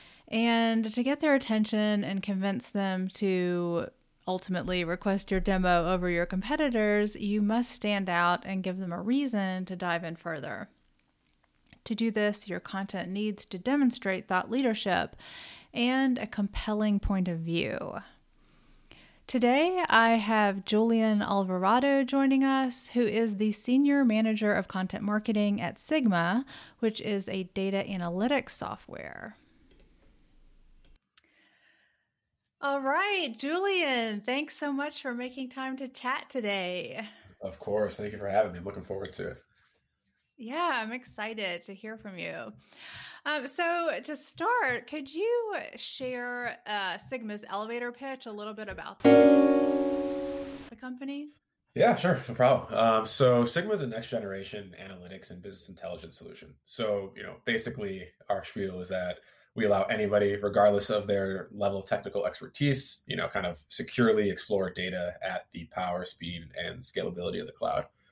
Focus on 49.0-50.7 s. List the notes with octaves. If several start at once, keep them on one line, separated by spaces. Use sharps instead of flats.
C#4 D4 F#4 A#4 C#5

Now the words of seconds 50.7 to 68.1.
the company? Yeah, sure, no problem. Um, so Sigma is a next generation analytics and business intelligence solution. So, you know, basically our spiel is that we allow anybody, regardless of their level of technical expertise, you know, kind of securely explore data at the power, speed, and scalability of the cloud.